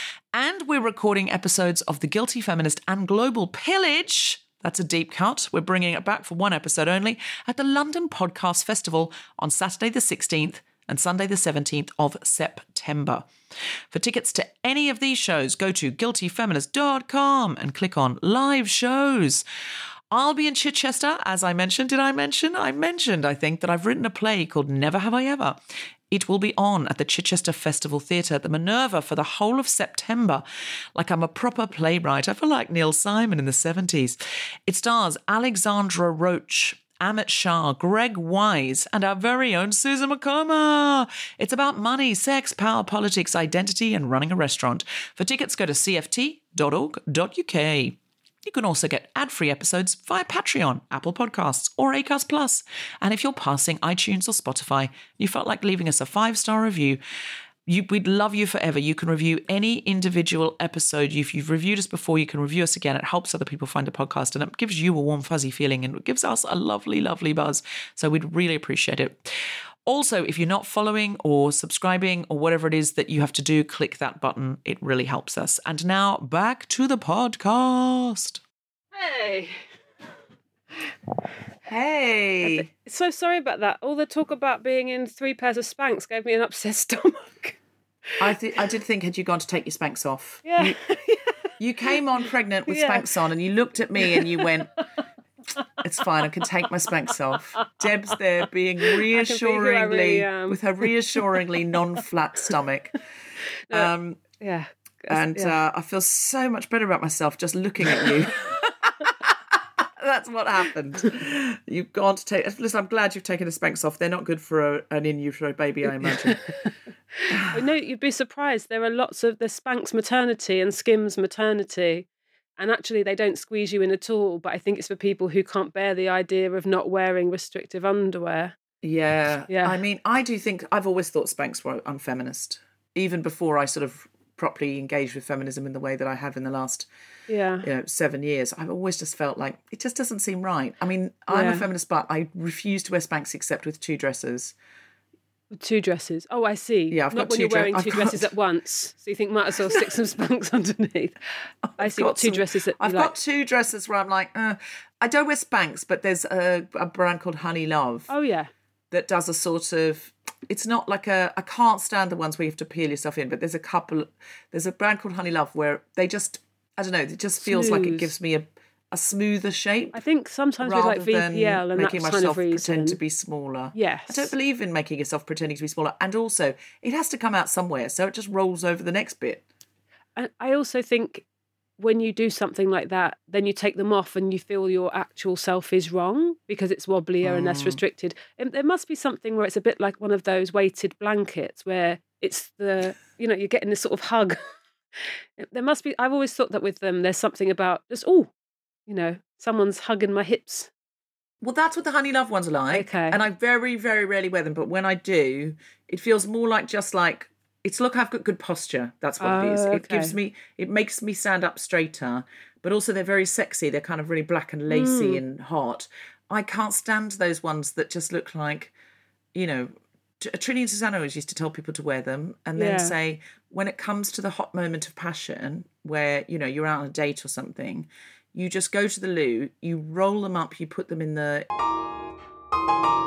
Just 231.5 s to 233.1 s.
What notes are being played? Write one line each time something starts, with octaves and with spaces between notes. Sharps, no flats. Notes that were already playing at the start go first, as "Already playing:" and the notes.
Already playing: G#5 C6
A#5 D6
C6 D#6
G#5 C6
A#5 D6